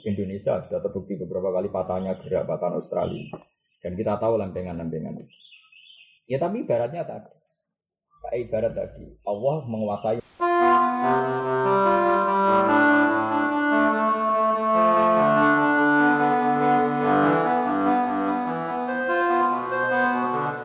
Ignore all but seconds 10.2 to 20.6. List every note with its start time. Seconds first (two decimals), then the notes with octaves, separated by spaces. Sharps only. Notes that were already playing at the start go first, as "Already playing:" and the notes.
10.41 F4
10.60 B3
10.81 B3
11.02 C3
11.23 C3
11.43 C3
11.64 G3
11.85 F4
12.05 G3
12.26 G3
12.46 A2
12.68 D4
12.88 A2
13.08 A2
13.30 D4
13.50 D4
13.71 A3
13.91 A3
14.12 A3
14.32 A3
14.54 A3
14.74 F3
14.94 A3
15.16 D3
15.36 D4
15.56 D4
15.77 D3
15.98 B3
16.18 B3
16.40 D3
16.60 B3
16.81 D3
17.01 G2
17.22 E3
17.43 B3
17.64 G2
17.85 B3
18.06 G2
18.25 B3
18.46 E3
18.67 B3
18.88 C5
19.08 F4
19.29 B3
19.50 B2
19.71 C5
19.91 B3
20.12 B2
20.32 D3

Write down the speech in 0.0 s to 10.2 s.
Indonesia sudah terbukti beberapa kali patahnya gerak patahan Australia. Dan kita tahu lempengan-lempengan itu. Ya tapi ibaratnya tadi kayak ibarat tadi Allah menguasai